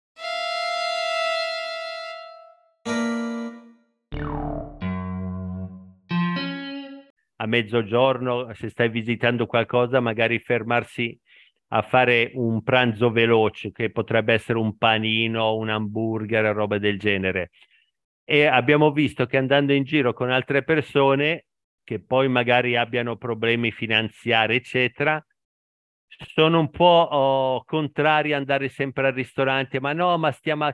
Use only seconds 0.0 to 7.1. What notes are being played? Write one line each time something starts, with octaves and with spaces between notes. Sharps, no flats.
E5 F5
A#3 D4 E4 A#4 B4
D#1 D3
F#2
F3
C#4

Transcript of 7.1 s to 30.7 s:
a mezzogiorno se stai visitando qualcosa magari fermarsi a fare un pranzo veloce che potrebbe essere un panino un hamburger roba del genere. E abbiamo visto che andando in giro con altre persone che poi magari abbiano problemi finanziari eccetera sono un po' oh, contrari ad andare sempre al ristorante, ma no, ma stiamo a